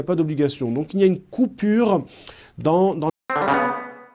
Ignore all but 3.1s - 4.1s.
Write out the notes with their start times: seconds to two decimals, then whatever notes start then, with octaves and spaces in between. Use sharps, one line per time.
3.30 C4
3.36 D3
3.42 G3
3.48 C#3
3.54 B3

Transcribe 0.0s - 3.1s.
a pas d'obligation. Donc il y a une coupure dans,